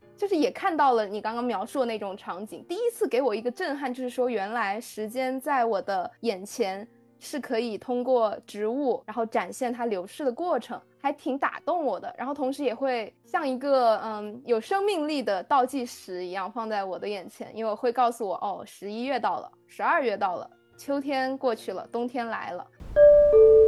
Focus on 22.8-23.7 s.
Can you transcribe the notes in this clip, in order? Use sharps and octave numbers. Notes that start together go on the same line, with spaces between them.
D5
A4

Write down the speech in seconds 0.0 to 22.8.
就是也看到了你刚刚描述的那种场景，第一次给我一个震撼，就是说原来时间在我的眼前是可以通过植物，然后展现它流逝的过程，还挺打动我的。然后同时也会像一个嗯有生命力的倒计时一样放在我的眼前，因为会告诉我哦，十一月到了，十二月到了，秋天过去了，冬天来了。